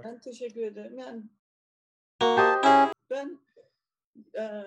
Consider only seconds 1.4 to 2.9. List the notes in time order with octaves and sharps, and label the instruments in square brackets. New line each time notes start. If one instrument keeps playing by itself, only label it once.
[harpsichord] A#3 [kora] F#4
[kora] G4 C5 D#5 [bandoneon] A5
[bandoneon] C#4 [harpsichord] E4 G#4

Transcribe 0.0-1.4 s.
Ben teşekkür ederim. Yani